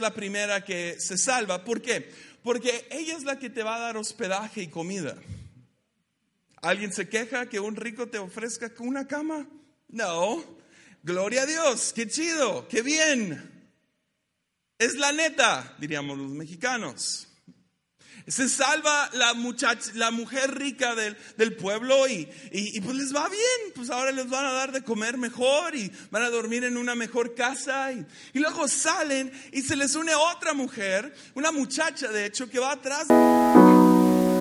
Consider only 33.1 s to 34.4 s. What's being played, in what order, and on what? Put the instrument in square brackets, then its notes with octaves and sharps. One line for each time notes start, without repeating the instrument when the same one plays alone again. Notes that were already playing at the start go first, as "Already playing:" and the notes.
Already playing: [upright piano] B3 E4 G#4 D#5
F#3 B3 D#4